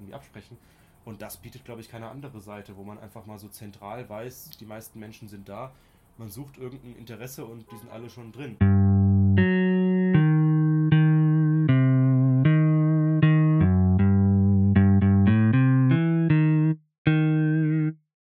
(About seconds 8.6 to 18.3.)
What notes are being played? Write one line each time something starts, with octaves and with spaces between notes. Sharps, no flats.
G2
F#3
D#3
D#3
C3
D#3
D#3
F#2
G2
G2
G2
A2
C3
E3
D#3
D#3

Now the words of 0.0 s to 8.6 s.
irgendwie absprechen. Und das bietet, glaube ich, keine andere Seite, wo man einfach mal so zentral weiß, die meisten Menschen sind da, man sucht irgendein Interesse und die sind alle schon drin.